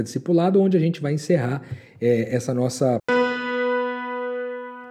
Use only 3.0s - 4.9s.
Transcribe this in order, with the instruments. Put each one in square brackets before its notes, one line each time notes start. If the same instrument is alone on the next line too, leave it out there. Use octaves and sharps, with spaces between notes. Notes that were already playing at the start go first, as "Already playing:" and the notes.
[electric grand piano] B3 B4